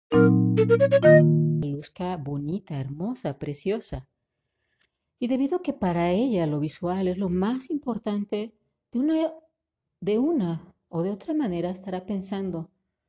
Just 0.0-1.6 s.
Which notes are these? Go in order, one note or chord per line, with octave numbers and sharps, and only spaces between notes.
A#2 F#3 C4 D#4 A#4
A4
A#4
C#5
C#5
D#3 A#3 F4 D#5